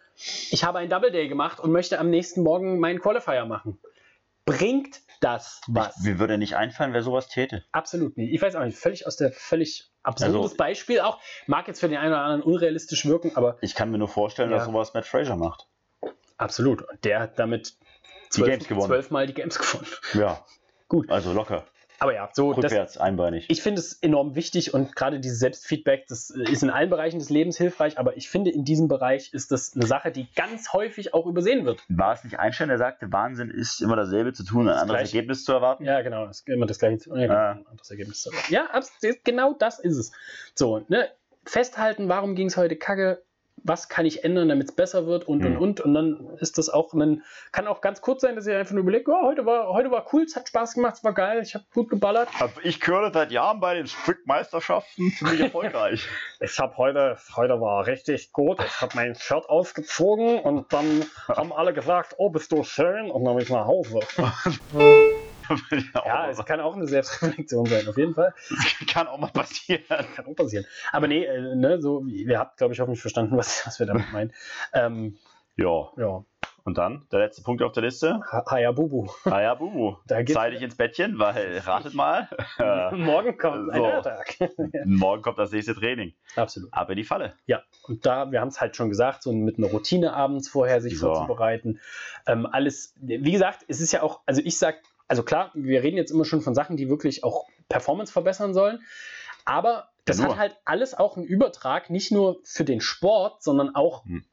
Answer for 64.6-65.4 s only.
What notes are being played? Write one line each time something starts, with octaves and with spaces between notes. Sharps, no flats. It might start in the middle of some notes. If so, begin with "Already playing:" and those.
D3
A4